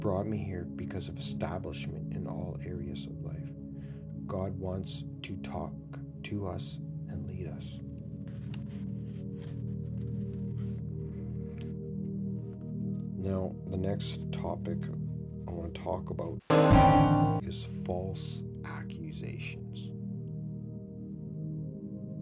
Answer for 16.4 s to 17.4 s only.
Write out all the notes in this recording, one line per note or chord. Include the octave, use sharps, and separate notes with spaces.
D#3 F3 G#3 C4 D4 D#4
A2 D3 E3 B3 C#4 G5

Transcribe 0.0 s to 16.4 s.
brought me here because of establishment in all areas of life. God wants to talk to us and lead us. Now, the next topic I want to talk about